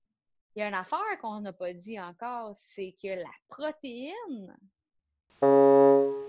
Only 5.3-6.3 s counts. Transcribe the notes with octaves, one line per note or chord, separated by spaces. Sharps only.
C#3